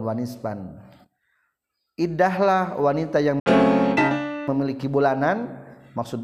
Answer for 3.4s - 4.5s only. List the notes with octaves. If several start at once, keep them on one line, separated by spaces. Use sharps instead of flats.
C#2 F#3 A3 C4 C#4
C#3 D#4 A5 B6 E7
D4